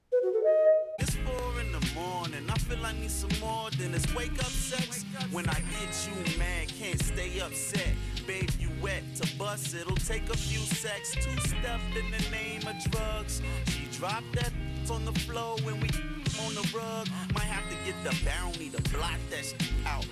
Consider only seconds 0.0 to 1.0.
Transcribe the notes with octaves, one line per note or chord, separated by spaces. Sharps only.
B4
F#4
A4
D#5